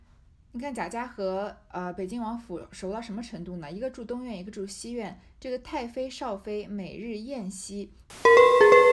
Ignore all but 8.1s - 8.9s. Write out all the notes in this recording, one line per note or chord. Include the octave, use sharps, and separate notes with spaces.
A#4
B4
G#4
B4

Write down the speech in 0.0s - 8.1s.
你看贾家和呃北京王府熟到什么程度呢？一个住东院，一个住西院。这个太妃少妃每日宴席，